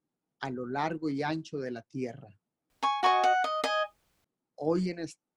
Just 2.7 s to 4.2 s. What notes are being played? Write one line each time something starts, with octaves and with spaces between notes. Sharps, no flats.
G#5 C#6
F#4 D#5 G#5 C#6
F#5
D#5
D#5 G#5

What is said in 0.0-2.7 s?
a lo largo y ancho de la tierra.